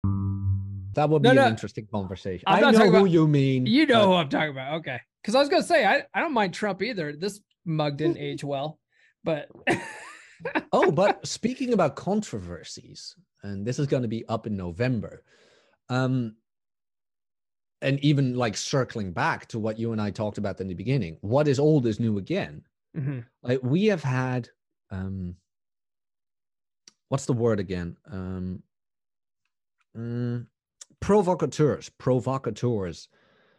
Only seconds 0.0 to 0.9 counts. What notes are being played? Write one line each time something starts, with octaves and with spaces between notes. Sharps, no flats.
G2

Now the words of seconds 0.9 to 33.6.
That would be No, no. an interesting conversation. I'm I know who about- you mean. You know but- who I'm talking about. Okay. Because I was gonna say I, I don't mind Trump either. This mug didn't age well, but oh, but speaking about controversies, and this is going to be up in November, um, and even like circling back to what you and I talked about in the beginning, what is old is new again. Mhm. Like we have had, um, what's the word again? Um, mm, provocateurs, provocateurs,